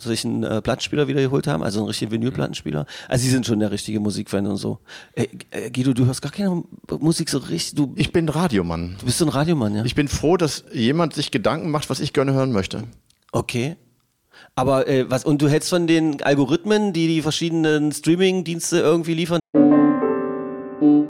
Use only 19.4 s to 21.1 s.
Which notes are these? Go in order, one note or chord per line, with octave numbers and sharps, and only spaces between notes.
D3 B3 C#4
C4 D4
G4 A4
D3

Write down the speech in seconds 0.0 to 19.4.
sich einen äh, Plattenspieler wieder geholt haben, also einen richtigen Vinylplattenspieler. Also sie sind schon der richtige Musikfan und so. Äh, äh, Guido, du hörst gar keine Musik so richtig. Du, Ich bin Radiomann. du bist so ein Radiomann, ja? Ich bin froh, dass jemand sich Gedanken macht, was ich gerne hören möchte. Okay. Aber äh, was und du hältst von den Algorithmen, die die verschiedenen Streaming-Dienste irgendwie liefern,